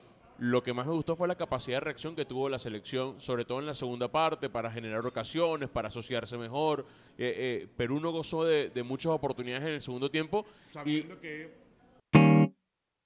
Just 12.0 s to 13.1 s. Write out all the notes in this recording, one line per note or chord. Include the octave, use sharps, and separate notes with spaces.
D#3 G3 A#3 C#4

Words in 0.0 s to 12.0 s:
lo que más me gustó fue la capacidad de reacción que tuvo la selección, sobre todo en la segunda parte, para generar ocasiones, para asociarse mejor. Eh, eh, Perú no gozó de, de muchas oportunidades en el segundo tiempo. Y, Sabiendo que